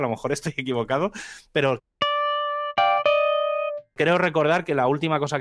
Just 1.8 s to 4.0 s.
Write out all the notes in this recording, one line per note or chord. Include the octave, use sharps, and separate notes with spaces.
D5
D5 F5 G5
D5 D#5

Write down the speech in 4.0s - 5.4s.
creo recordar que la última cosa